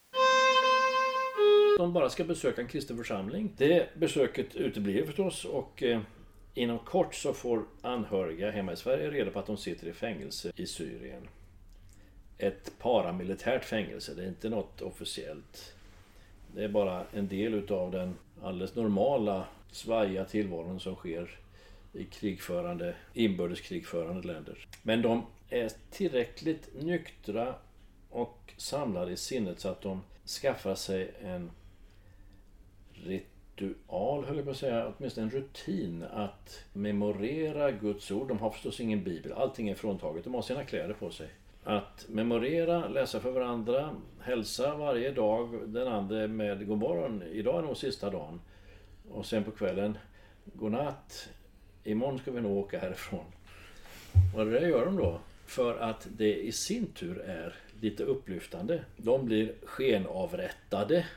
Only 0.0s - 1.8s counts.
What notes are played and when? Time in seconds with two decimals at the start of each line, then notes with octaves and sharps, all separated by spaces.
0.16 C5
0.65 C5
1.36 G#4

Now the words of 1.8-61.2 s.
de bara ska besöka en kristen församling. Det besöket uteblir förstås och eh, inom kort så får anhöriga hemma i Sverige reda på att de sitter i fängelse i Syrien. Ett paramilitärt fängelse, det är inte något officiellt. Det är bara en del utav den alldeles normala svajiga tillvaron som sker i krigförande, inbördeskrigförande länder. Men de är tillräckligt nyktra och samlade i sinnet så att de skaffar sig en ritual, höll jag på att säga, åtminstone en rutin att memorera Guds ord. De har förstås ingen bibel, allting är fråntaget. De har sina kläder på sig. Att memorera, läsa för varandra, hälsa varje dag den andra med God morgon, idag är nog sista dagen. Och sen på kvällen, God natt, imorgon ska vi nog åka härifrån. Och det där gör de då för att det i sin tur är lite upplyftande. De blir skenavrättade,